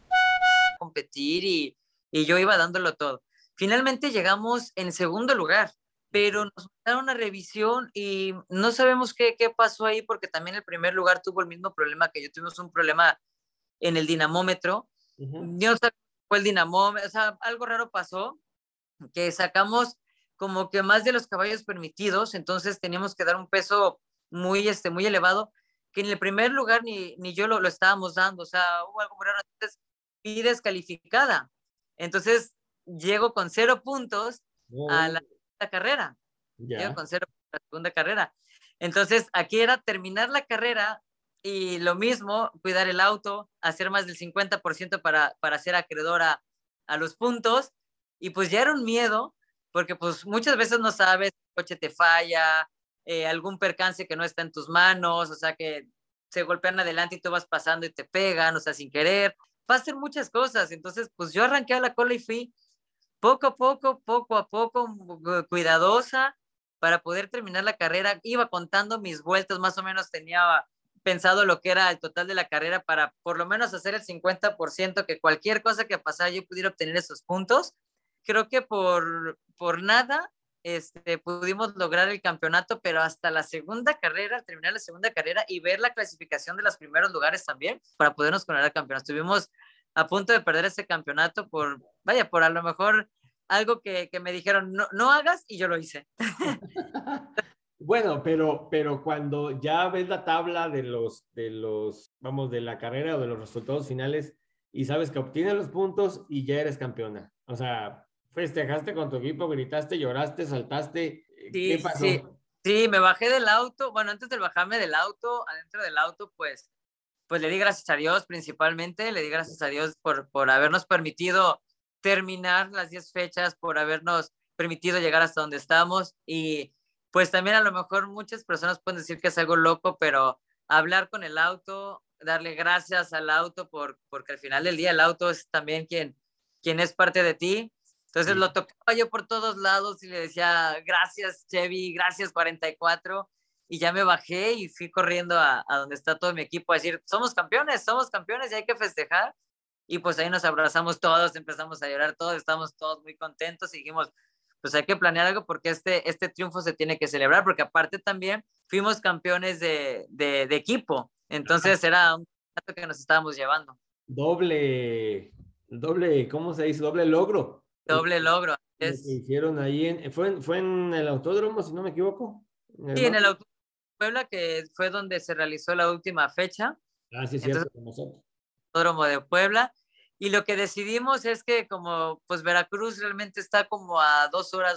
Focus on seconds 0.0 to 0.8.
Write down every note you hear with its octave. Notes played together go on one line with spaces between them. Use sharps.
F#5
F#5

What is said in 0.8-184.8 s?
competir y, y yo iba dándolo todo. Finalmente llegamos en segundo lugar, pero nos mandaron una revisión y no sabemos qué, qué pasó ahí porque también el primer lugar tuvo el mismo problema que yo, tuvimos un problema en el dinamómetro. Yo no sabía cuál dinamómetro, o sea, algo raro pasó, que sacamos como que más de los caballos permitidos, entonces teníamos que dar un peso muy, este, muy elevado, que en el primer lugar ni, ni yo lo, lo estábamos dando, o sea, hubo algo raro, entonces fui descalificada. Entonces llego con cero puntos a la, la carrera, llego con cero a la segunda carrera. Entonces aquí era terminar la carrera y lo mismo, cuidar el auto, hacer más del 50% para, para ser acreedora a los puntos, y pues ya era un miedo porque pues muchas veces no sabes, el coche te falla, eh, algún percance que no está en tus manos, o sea que se golpean adelante y tú vas pasando y te pegan, o sea, sin querer. Pasan muchas cosas. Entonces, pues yo arranqué a la cola y fui poco a poco, poco a poco, cuidadosa para poder terminar la carrera. Iba contando mis vueltas, más o menos tenía pensado lo que era el total de la carrera para por lo menos hacer el 50%, que cualquier cosa que pasara yo pudiera obtener esos puntos creo que por, por nada este, pudimos lograr el campeonato, pero hasta la segunda carrera, terminar la segunda carrera y ver la clasificación de los primeros lugares también para podernos coronar el campeonato. Estuvimos a punto de perder ese campeonato por, vaya, por a lo mejor algo que, que me dijeron, no, no hagas y yo lo hice. bueno, pero, pero cuando ya ves la tabla de los, de los, vamos, de la carrera o de los resultados finales y sabes que obtienes los puntos y ya eres campeona. O sea, festejaste con tu equipo, gritaste, lloraste, saltaste. ¿Qué pasó? Sí, sí, me bajé del auto. Bueno, antes de bajarme del auto, adentro del auto, pues, pues le di gracias a Dios principalmente, le di gracias a Dios por, por habernos permitido terminar las 10 fechas, por habernos permitido llegar hasta donde estamos y pues también a lo mejor muchas personas pueden decir que es algo loco, pero hablar con el auto darle gracias al auto por, porque al final del día el auto es también quien, quien es parte de ti. Entonces lo tocaba yo por todos lados y le decía, gracias Chevy, gracias 44. Y ya me bajé y fui corriendo a, a donde está todo mi equipo a decir, somos campeones, somos campeones y hay que festejar. Y pues ahí nos abrazamos todos, empezamos a llorar todos, estamos todos muy contentos y dijimos, pues hay que planear algo porque este, este triunfo se tiene que celebrar, porque aparte también fuimos campeones de, de, equipo, entonces era un dato que nos estábamos llevando. Doble, doble, ¿cómo se dice? Doble logro. Doble logro. Es... hicieron ahí, en, fue, en, fue en el autódromo, si no me equivoco. sí, en el autódromo de Puebla, que fue donde se realizó la última fecha. Ah, sí, cierto, nosotros. Autódromo de Puebla. Y lo que decidimos es que como pues Veracruz realmente está como a dos horas,